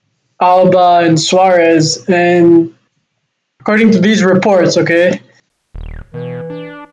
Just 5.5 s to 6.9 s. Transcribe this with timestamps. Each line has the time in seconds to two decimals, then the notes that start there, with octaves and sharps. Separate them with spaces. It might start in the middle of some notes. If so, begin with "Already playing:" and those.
5.75 D#1
6.14 B2 E3
6.50 D4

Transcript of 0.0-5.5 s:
Alba, and Suarez. And according to these reports, okay,